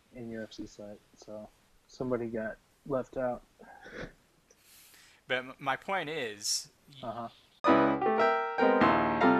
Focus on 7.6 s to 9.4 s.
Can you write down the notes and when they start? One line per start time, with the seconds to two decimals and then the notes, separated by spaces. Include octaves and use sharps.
7.64 C#2 E4 B4 D5 D#6
8.01 A3 G4
8.18 A#4 E5 G5
8.58 G#3 B3 C4 A#4 G5
8.81 A#1 D#2 E4 C6 E6
9.21 C3 G3 F4 A4 F5 A#5